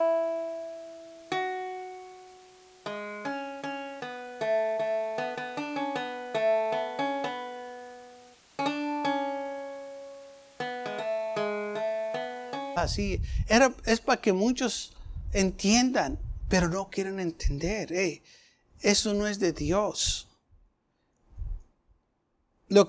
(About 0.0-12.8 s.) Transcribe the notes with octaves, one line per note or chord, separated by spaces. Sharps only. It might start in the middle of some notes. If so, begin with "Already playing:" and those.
Already playing: E4
F#4
G#3
C#4
C#4
B3
A3
A3
B3
B3
D4
C#4
B3
A3
B3
C#4
B3
C#4
D4
C#4
B3
G#3
A3
G#3
A3
B3
C#4